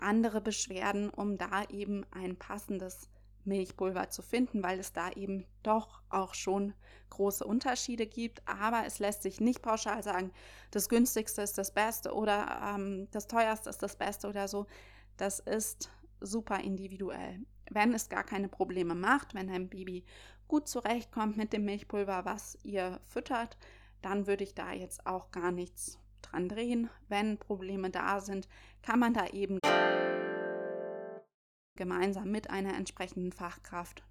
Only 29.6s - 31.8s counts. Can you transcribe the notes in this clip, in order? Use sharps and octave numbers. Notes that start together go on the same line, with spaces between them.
F3 G3 A3 C4 D4